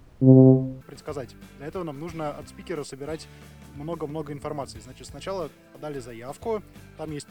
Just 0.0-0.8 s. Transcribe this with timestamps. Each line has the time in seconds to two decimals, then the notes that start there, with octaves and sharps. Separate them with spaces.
0.22 C3